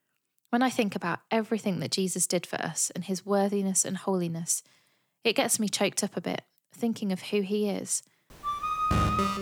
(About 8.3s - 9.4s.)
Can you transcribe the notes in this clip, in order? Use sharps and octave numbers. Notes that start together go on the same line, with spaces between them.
D6
D#6
A#1 D#2 G#2
G3